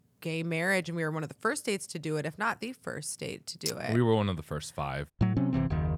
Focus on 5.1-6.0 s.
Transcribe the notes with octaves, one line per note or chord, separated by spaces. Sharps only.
A2 F#3
C3 F#3 C4 C#4
G1 C3 E3 C4
F#1 D#2 D#3